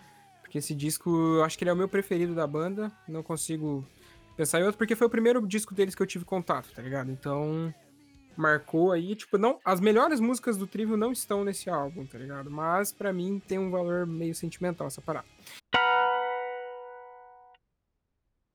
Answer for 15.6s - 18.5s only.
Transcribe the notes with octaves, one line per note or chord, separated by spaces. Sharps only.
B4 F#5 A#5 B5 F6